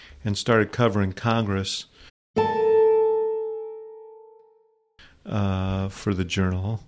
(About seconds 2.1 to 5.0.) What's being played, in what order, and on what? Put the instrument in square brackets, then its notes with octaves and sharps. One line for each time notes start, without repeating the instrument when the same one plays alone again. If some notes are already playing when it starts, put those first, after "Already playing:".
[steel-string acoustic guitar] A4 A#4 G#5 A5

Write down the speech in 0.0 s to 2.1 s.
and started covering Congress